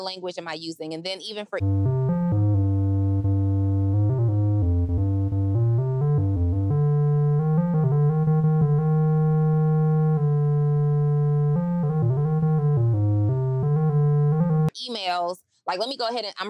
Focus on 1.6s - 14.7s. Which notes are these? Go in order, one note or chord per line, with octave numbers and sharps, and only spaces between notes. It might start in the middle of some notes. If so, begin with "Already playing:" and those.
Already playing: G2
C3
F3
G#2
G2
G2
G#2
C3
A#2
G#2
F2
F2
G2
G2
A#2
C3
D3
G2
F2
G2
D3
D#3
F3
D#3
C3
D3
D#3
D#3
D#3
D3
D#3
D3
F3
D3
D#3
A#2
C3
D3
D#3
D#3
D3
A#2
G#2
C3
D3
D#3
D3
D#3
F3
D#3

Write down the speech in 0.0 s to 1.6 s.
language am I using? And then even for